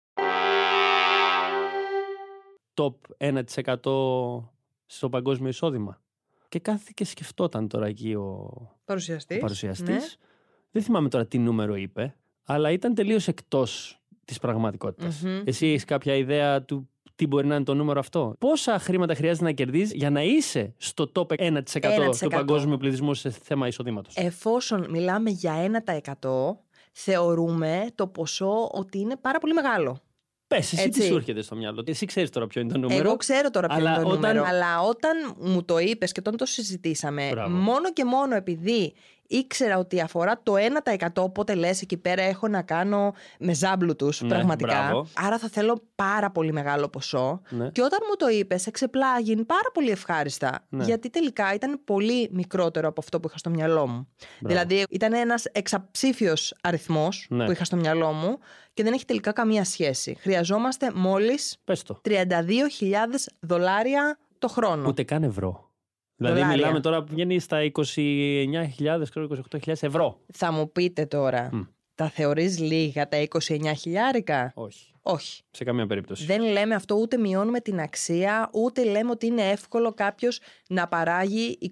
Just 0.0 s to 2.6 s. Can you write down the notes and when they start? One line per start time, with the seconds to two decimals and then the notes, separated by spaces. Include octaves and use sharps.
0.18 F#2 G4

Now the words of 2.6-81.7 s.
top 1% στο παγκόσμιο εισόδημα; Και κάθεται και σκεφτόταν τώρα εκεί ο, Παρουσιαστής. ο παρουσιαστής. Ναι. Δεν θυμάμαι τώρα τι νούμερο είπε, αλλά ήταν τελείως εκτός της πραγματικότητας. Μμμ. Εσύ έχεις κάποια ιδέα του τι μπορεί να είναι το νούμερο αυτό. Πόσα χρήματα χρειάζεται να κερδίζεις για να είσαι στο top 1%, 1%. του παγκόσμιου πληθυσμού σε θέμα εισοδήματος; Εφόσον μιλάμε για 1% θεωρούμε το ποσό ότι είναι πάρα πολύ μεγάλο. Πες, εσύ Έτσι. τι σου έρχεται στο μυαλό; Εσύ ξέρεις τώρα ποιο είναι το νούμερο. Εγώ ξέρω τώρα ποιο αλλά είναι το όταν- νούμερο. Αλλά όταν μου το είπες και όταν το συζητήσαμε, Μπράβο. μόνο και μόνο επειδή ήξερα ότι αφορά το 1%, οπότε λες εκεί πέρα έχω να κάνω με ζάμπλου τους Ναι, πραγματικά. μπράβο. Άρα θα θέλω πάρα πολύ μεγάλο ποσό. Ναι. Και όταν μου το είπες, εξεπλάγει πάρα πολύ ευχάριστα. Ναι. Γιατί τελικά ήταν πολύ μικρότερο από αυτό που είχα στο μυαλό μου. Δηλαδή ήταν ένας εξαψήφιος αριθμός Ναι. που είχα στο μυαλό μου και δεν έχει τελικά καμία σχέση. Χρειαζόμαστε μόλις Πες το. 32.000 δολάρια το χρόνο. Ούτε καν ευρώ. Δηλαδή, Δολάρια. μιλάμε τώρα που βγαίνει στα 29.000, ξέρω, 28.000 ευρώ. Θα μου πείτε τώρα, Τα θεωρείς λίγα τα 29 χιλιάρικα; Όχι. Όχι. Σε καμία περίπτωση. Δεν λέμε αυτό ούτε μειώνουμε την αξία, ούτε λέμε ότι είναι εύκολο κάποιος να παράγει